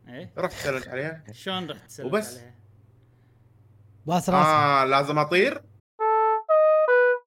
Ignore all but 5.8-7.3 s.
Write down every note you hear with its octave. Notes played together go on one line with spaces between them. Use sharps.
A4
D#5
B4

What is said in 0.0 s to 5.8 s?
إيه؟ رحت سلمت عليها. شلون رحت تسلم وبس. عليها؟ باس راسها آه لازم أطير.